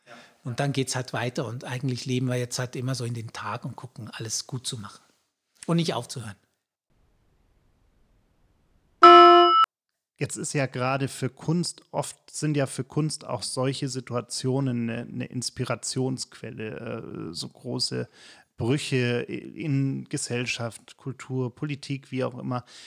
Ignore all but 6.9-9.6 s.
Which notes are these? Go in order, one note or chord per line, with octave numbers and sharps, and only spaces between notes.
F4 E6